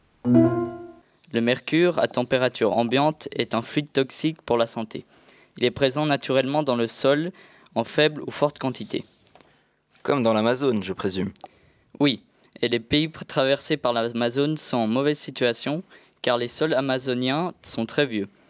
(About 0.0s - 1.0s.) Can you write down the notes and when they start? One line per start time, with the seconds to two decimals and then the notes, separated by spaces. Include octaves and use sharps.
0.25 B2
0.34 E4
0.44 F4